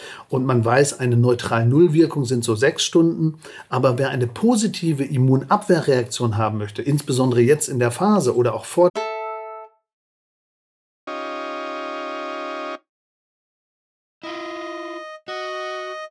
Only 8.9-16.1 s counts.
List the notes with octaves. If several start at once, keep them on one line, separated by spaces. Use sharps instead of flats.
A4 E5
C#4 D#4 F4 G4 C#5 D#5
E4 F4 D#5
F#4 D#5